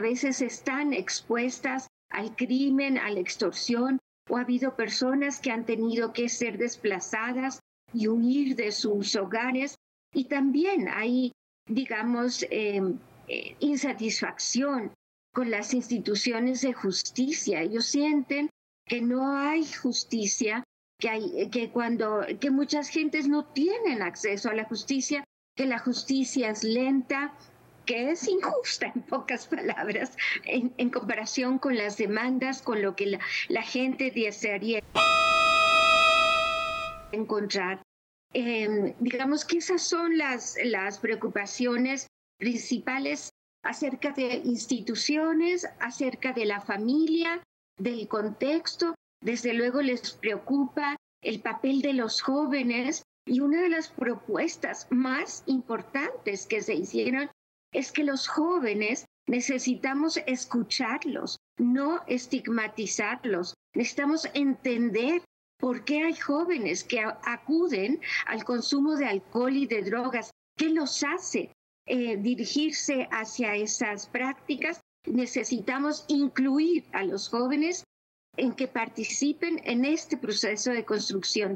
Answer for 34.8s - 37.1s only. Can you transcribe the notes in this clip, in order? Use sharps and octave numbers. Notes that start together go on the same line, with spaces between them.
E5 D#6